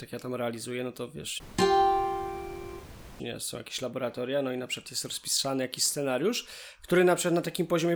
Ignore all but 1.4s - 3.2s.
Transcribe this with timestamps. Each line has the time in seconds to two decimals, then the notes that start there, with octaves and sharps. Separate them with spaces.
1.58 F4 G4 G5